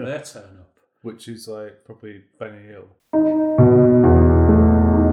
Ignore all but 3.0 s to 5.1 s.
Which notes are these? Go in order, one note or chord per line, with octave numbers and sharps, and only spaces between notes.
D#4
B2
E2
A3
D#4